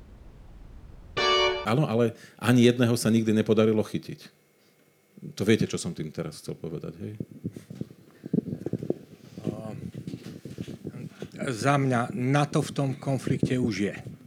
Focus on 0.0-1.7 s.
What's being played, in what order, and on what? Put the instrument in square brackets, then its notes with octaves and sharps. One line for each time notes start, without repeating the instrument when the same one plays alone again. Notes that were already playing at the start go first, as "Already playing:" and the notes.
[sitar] A3 A#3 F#4 [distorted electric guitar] D5